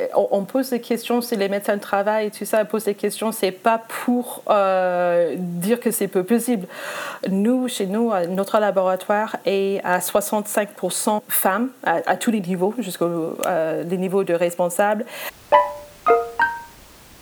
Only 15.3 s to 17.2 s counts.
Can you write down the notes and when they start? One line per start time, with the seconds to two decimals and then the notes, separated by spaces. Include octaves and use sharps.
15.52 D5 G#5 A5 B5 B6
16.06 A#4 F5 D#6
16.39 A#5 G6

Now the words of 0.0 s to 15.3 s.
On pose des questions, c'est les médecins de travail et tout ça, pose des questions, c'est pas pour dire que c'est peu possible. Nous, chez nous, notre laboratoire est à 65% femmes à, tous les niveaux, jusqu'au les niveaux de responsables.